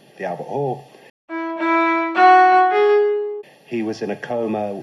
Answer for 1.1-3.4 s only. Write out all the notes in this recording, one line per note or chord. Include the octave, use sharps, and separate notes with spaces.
E4
E4
F#4
G#4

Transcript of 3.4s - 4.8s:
he was in a coma.